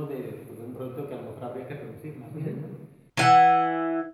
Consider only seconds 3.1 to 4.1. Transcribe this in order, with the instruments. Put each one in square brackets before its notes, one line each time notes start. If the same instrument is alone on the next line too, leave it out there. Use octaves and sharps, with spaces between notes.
[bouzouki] E3 F#5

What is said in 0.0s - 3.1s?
de, pues, de un producto que a lo mejor habría que reducir más bien. ¿no?